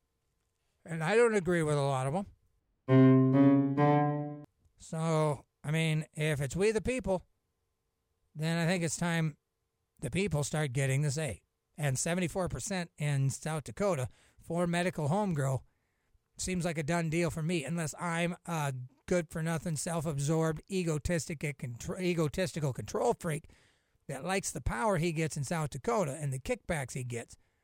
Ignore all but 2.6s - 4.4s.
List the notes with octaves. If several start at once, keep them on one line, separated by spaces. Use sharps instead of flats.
C3
C#3
D3